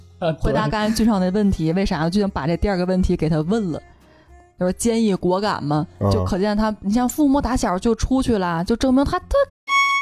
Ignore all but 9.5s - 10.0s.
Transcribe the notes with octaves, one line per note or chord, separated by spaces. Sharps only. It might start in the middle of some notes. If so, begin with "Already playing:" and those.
C#6